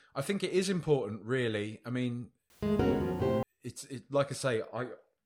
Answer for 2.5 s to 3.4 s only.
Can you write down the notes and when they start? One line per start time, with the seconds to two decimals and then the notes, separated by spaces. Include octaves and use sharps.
2.63 G#3 A3
2.79 D3 B3 C#4 F4 F#4 A#4
2.96 F#2 F3
3.20 A2 C3 G4 C5